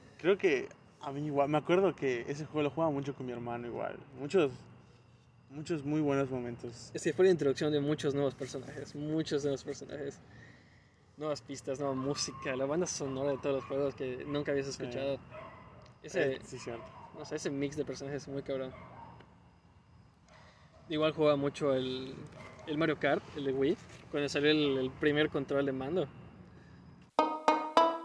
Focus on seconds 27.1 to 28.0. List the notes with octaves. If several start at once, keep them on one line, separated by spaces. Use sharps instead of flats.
D#4
D#4
E4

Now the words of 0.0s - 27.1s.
Creo que A mí igual, me acuerdo que ese juego lo jugaba mucho con mi hermano igual. Muchos, muchos muy buenos momentos. Es que fue la introducción de muchos nuevos personajes, muchos nuevos personajes. Nuevas pistas, nueva música, la banda sonora de todos los juegos que nunca habías escuchado. Ese, Eh, sí, cierto. o sea, ese mix de personajes es muy cabrón. Igual jugaba mucho el, el Mario Kart, el de Wii, cuando salió el, el primer control de mando.